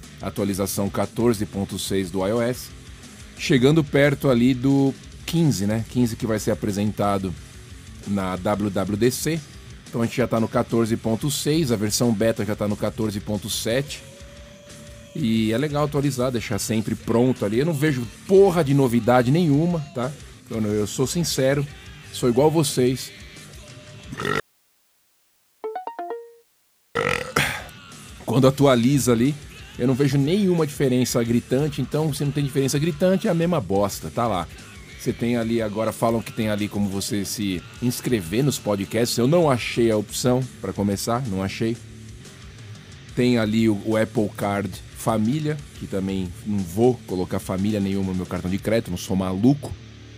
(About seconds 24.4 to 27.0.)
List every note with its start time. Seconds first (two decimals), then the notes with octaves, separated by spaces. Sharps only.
25.64 A4
25.75 F#5
25.87 A#5
25.99 F4
26.10 A#4